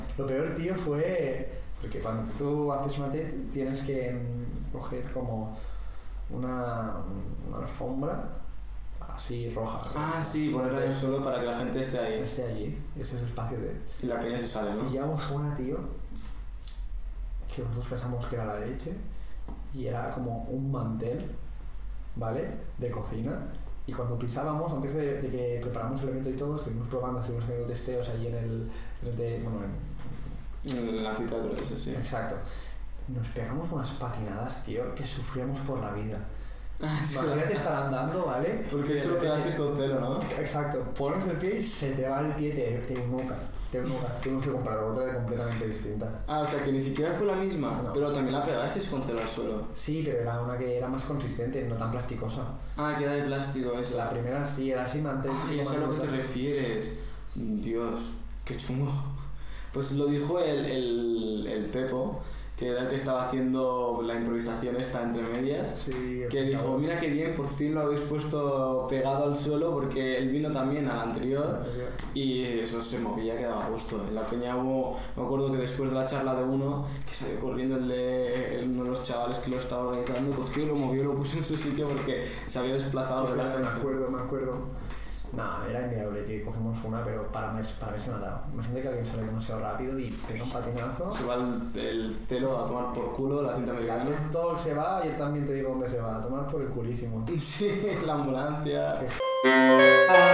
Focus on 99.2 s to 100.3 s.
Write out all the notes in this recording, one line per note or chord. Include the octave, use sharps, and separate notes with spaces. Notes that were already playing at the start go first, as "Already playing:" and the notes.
Already playing: C5
C3
C5
C#5
F#3
F3 C#5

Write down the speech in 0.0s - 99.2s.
Lo peor, tío, fue porque cuando tú haces una TED tienes que mm, coger como una, una alfombra así roja. Ah, sí, ponerla suelo para que la gente esté ahí. Esté allí, ese es el espacio de... Y la peña se sale, ¿no? Pillamos una, tío, que nosotros pensamos que era la leche y era como un mantel, ¿vale? De cocina. Y cuando pisábamos, antes de, de que preparamos el evento y todo, estuvimos probando, estuvimos haciendo testeos allí en el, en el de- bueno, en, En el anfiteatro ese, sí. Exacto. Nos pegamos unas patinadas, tío, que sufríamos por la vida. Ah. Imagínate estar andando, ¿vale? Porque eso lo pegasteis con celo, ¿no? Exacto. Pones el pie y se te va el pie, te, te. Te nuca. Tuvimos que comprar otra completamente distinta. Ah, o sea que ni siquiera fue la misma, No. pero también la pegasteis con celo al suelo. Sí, pero era una que era más consistente, no tan plasticosa. Ah, que era de plástico esa. La primera sí era así, mantel. Ah, ya sé a lo que te refieres. Dios, qué chungo. Pues lo dijo el, el, el Pepo, que era el que estaba haciendo la improvisación esta entre medias. Sí, Que dijo, mira qué bien, por fin lo habéis puesto pegado al suelo porque él vino también al anterior y eso se movía, quedaba a gusto. En la peña hubo, me acuerdo que después de la charla de uno, que salió corriendo el de el- uno de los chavales que lo estaba organizando, cogió, lo movió, lo puso en su sitio porque se había desplazado de la Me acuerdo, me acuerdo. No, era inviable, tío. Cogimos una, pero para mí, para mí se me ha dado. Imagínate que alguien sale demasiado rápido y pega un patinazo. Se va el, el celo a tomar por culo la cinta La americana. TED Talk se va, yo también te digo dónde se va, a tomar por el culísimo. Sí, la ambulancia.